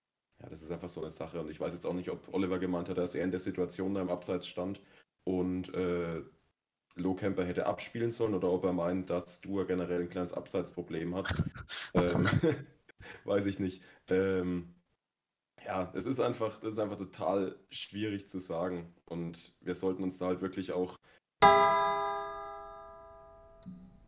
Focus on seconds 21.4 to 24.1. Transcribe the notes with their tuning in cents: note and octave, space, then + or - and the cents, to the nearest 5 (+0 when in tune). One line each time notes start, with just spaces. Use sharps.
E4 +5 G#4 -45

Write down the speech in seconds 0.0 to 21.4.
ja, das ist einfach so eine Sache. Und ich weiß jetzt auch nicht, ob Oliver gemeint hat, dass er in der Situation da im Abseits stand und äh, Camper hätte abspielen sollen oder ob er meint, dass Dua generell ein kleines Abseitsproblem hat. ähm, weiß ich nicht. Ähm, ja, es ist einfach, das ist einfach total schwierig zu sagen. Und wir sollten uns da halt wirklich auch